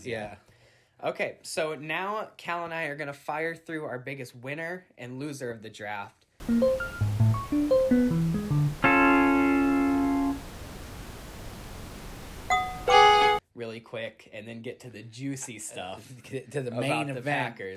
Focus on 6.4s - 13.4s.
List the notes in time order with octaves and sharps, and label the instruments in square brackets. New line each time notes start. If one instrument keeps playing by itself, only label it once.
[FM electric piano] A#3
C5
F6
G#2
A2
C#6
D4
C5
B3
E3
G#3
D3
[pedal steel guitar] C#4 F4 A4
[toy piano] F#5 D#6
[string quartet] G#4 F#5 [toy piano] B4 G5 D6